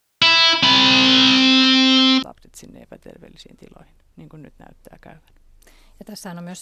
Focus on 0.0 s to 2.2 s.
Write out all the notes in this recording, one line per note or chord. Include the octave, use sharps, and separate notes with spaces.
E4
C4 B5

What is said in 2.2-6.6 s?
lapset sinne epäterveellisiin tiloihin, niin kuin nyt näyttää käyvän. Ja tässä on myös